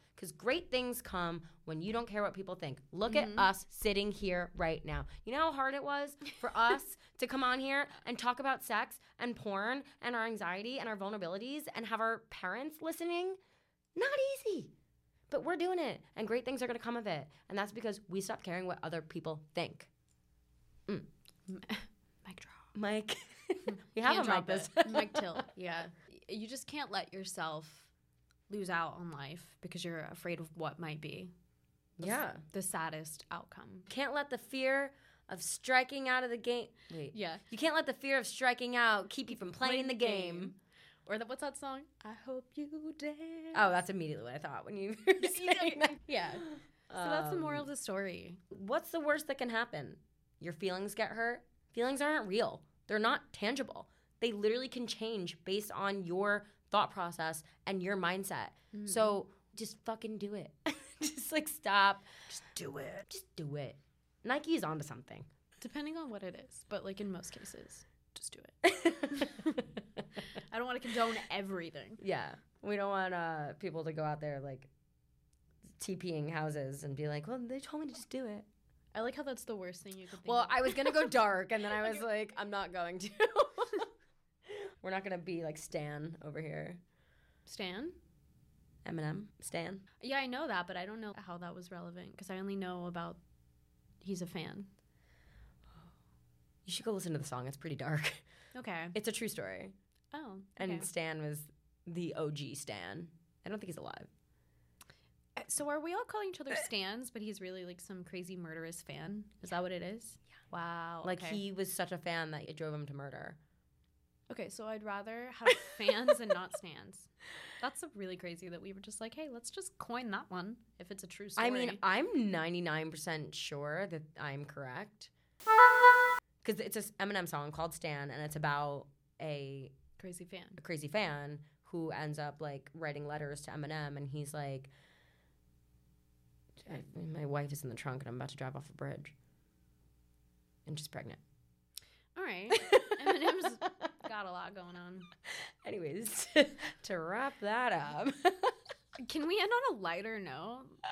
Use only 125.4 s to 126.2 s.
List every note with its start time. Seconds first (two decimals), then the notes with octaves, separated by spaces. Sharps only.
125.48 A4
125.59 B4
125.82 B4